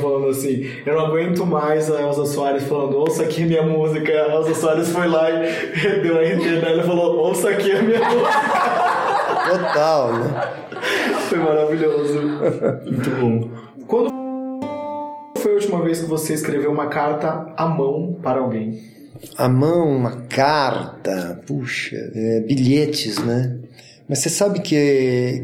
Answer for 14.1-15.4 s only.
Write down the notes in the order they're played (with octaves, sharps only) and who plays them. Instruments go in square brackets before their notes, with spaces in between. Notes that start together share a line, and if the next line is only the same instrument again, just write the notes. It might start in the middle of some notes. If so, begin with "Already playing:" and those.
Already playing: [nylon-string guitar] C4
D4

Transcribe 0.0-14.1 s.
falando assim: Eu não aguento mais a Elza Soares falando, ouça aqui minha música. A Elza Soares foi lá e deu a RT nela e falou, ouça aqui a minha música. Total, né? Foi maravilhoso. Muito bom. Quando